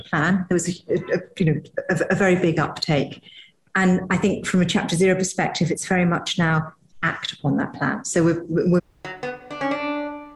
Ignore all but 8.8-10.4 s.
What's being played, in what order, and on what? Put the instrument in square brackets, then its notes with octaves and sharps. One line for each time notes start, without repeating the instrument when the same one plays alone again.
[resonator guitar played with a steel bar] F#3
B3
D4
C#4
D4